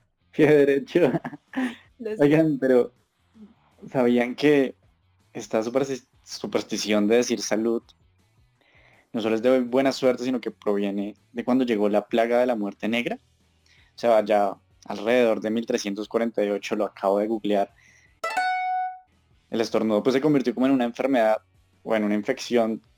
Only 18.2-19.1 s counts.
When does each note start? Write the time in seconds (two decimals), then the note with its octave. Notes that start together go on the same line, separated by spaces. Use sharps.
18.24 E5
18.30 A5
18.37 F#5